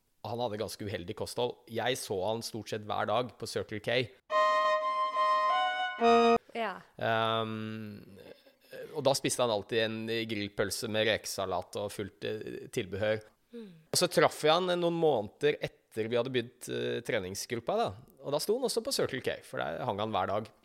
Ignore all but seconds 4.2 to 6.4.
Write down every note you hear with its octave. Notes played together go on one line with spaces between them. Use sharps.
D#5 C6
C6
D#5 C6
F#5
A#3 D#6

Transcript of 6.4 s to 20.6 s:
ja. Um, og da spiste han alltid en grillpølse med rekesalat og fullt tilbehør. tilbehør. Og så traff jeg han noen måneder etter vi hadde begynt uh, treningsgruppa. da. Og da sto han også på Circle K, for der hang han hver dag.